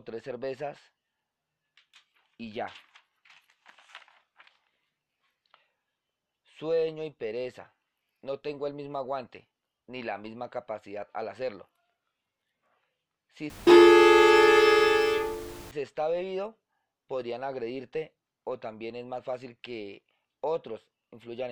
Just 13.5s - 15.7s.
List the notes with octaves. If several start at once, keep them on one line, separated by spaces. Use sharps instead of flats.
D4 F4 G#4 A4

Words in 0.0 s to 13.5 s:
tres cervezas y ya. Sueño y pereza. No tengo el mismo aguante ni la misma capacidad al hacerlo. Si